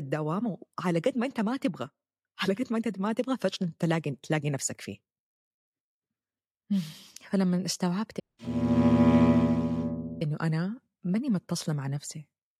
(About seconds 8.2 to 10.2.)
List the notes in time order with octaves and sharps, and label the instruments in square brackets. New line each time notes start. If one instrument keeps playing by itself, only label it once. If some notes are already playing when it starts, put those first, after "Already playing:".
[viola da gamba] E2 A#2